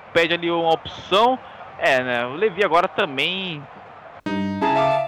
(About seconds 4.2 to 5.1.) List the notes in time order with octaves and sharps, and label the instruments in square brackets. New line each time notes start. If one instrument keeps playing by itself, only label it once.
[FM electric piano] G2 [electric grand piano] D#4
[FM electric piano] C#3 [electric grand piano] E4 G#4 A#5 [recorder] A5
[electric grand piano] E5 F5 D6
[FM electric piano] D#5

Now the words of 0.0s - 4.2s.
pede ali uma opção. É, né? O Levi agora também